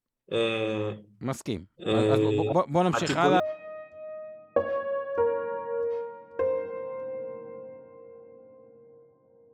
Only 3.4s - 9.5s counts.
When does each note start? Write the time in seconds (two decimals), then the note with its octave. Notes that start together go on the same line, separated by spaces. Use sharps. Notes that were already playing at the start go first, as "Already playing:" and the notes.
Already playing: D#5
4.56 C#5
5.18 A#4
6.39 C5